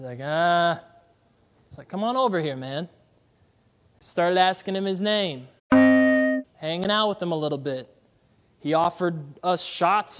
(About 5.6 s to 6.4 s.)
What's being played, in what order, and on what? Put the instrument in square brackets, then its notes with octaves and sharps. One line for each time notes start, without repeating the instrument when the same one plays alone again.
[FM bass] C4 [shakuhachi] D#5